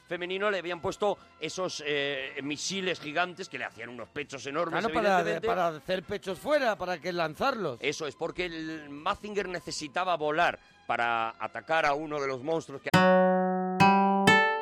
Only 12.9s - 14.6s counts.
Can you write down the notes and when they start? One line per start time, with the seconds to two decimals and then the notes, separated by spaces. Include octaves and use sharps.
12.94 F#3
13.80 G3
14.27 A4